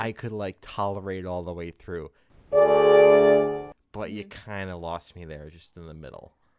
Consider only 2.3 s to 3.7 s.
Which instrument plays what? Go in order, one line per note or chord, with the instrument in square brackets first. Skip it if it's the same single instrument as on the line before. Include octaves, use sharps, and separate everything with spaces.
[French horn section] D2 G#4 D5